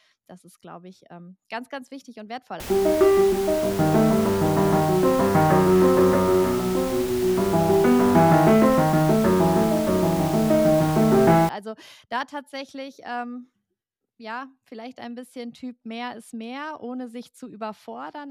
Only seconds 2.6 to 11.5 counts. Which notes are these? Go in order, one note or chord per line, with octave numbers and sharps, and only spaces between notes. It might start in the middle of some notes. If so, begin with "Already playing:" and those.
G3
D#4
G4
G3
G3
D#4
G2
D#3
A3
G2
G2
D#3
G2
D#3
F#3
C4
G2
D#3
F#2
F#3
C4
F#2
F#2
F#3
B2
F#3
C4
B2
B2
F#3
G2
E3
G3
B3
G2
E3
D#3
A3
C4
D#3
D#3
A3
F#2
E3
A3
D#4
F#2
E3
D#3
A3
D#4
D#3
D#3
A3
C3
E3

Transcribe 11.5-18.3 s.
Also da tatsächlich. Ähm, ja, vielleicht ein bisschen Typ mehr ist mehr, ohne sich zu überfordern.